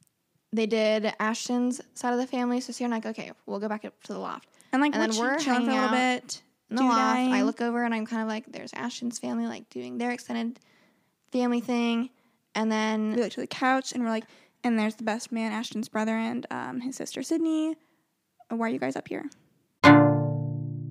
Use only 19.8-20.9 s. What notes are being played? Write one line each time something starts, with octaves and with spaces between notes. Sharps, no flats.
A#2 D3 D4 F4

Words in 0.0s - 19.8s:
they did Ashton's side of the family. So Ciera and I, go, okay, we'll go back up to the loft. And like And then we're chilling for a hanging little out bit. In the loft, I doodling. look over and I'm kind of like, there's Ashton's family, like doing their extended family thing. And then we look to the couch and we're like, and there's the best man, Ashton's brother, and um, his sister Sydney. Why are you guys up here?